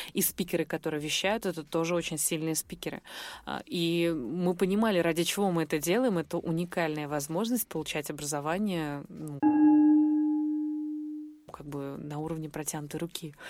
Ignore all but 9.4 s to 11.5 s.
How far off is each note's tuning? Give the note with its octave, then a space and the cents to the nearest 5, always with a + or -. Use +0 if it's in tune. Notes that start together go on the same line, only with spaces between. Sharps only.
D#4 -45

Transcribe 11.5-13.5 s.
как бы на уровне протянутой руки,